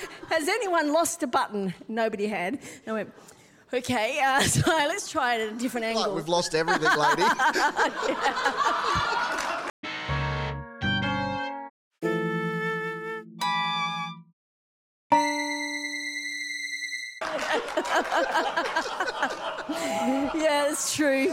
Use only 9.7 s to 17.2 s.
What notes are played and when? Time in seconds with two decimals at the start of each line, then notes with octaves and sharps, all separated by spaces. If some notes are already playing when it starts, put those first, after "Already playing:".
9.84 D#4 A4
10.09 C#2 A#3 C#5
10.83 G1 G2 B2 G5
11.03 C#4 C5
12.02 E3 F3 A3 A4
13.41 G#5 B5 D6
15.12 D4 A#5 B6 C7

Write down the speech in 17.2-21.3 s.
Yeah, it's true.